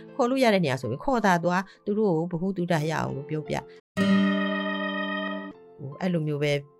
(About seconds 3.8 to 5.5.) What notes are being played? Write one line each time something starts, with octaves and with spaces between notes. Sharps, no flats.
G3 D4 D#5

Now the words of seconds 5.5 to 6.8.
ဟိုအဲ့လိုမျိုးပဲ